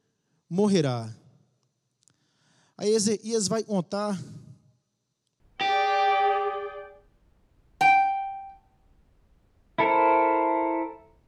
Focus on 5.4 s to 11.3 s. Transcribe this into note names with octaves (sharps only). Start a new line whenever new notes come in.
G4 G#4 D5 G5
G5
E4 A4 A#4 C5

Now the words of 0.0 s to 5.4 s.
morrerá. Aí Ezequias vai contar